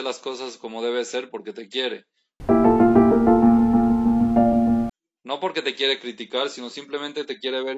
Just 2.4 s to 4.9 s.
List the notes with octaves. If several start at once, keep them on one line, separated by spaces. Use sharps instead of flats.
A#2 E4 G4
A#2 F4 A4
A#2 F4
A#2 E4 G4
A#2 G4 A#4
A#2 F4 A4
A#2
A#2
A#2
A#2
A#2
A#2
A#2 D5 F5
A#2
A#2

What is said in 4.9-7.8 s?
no porque te quiere criticar, sino simplemente te quiere ver